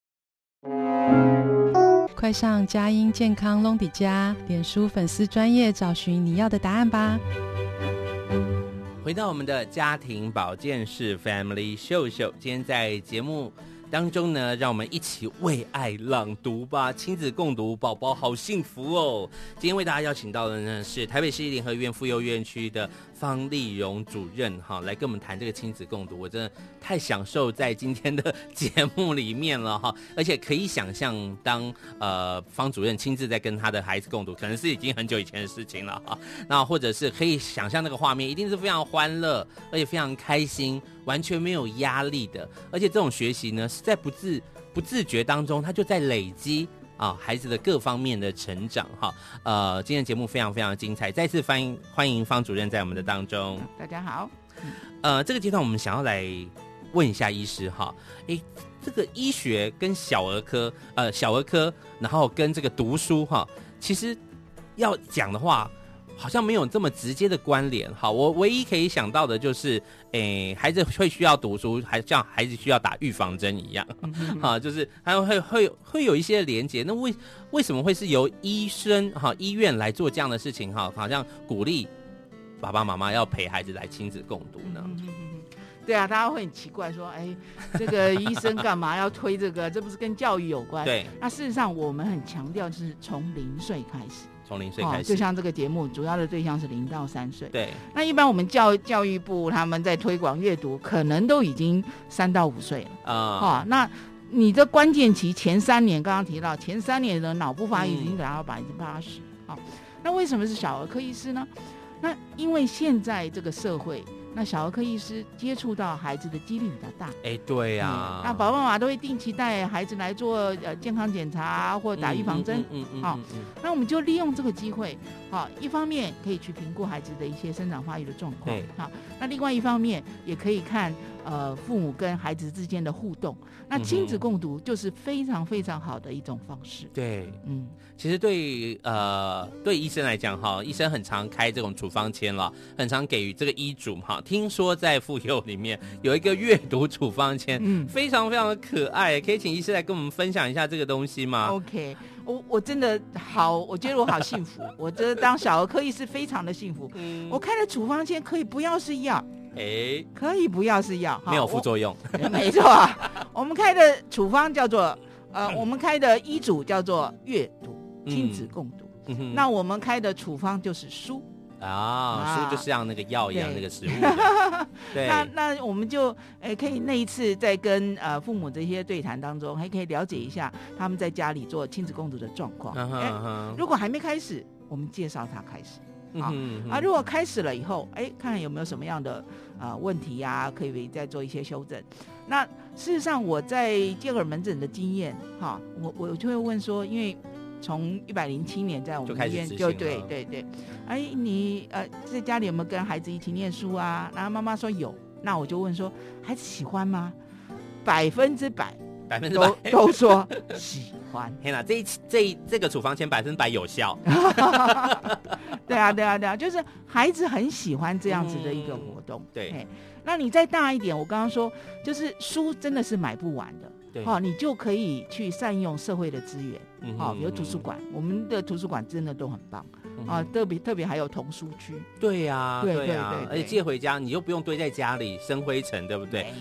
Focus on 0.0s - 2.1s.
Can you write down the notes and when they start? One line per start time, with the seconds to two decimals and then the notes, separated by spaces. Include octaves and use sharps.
0.65 C#3 C4
1.07 C3 C#4
1.42 G#3 G#4
1.74 E4 F#4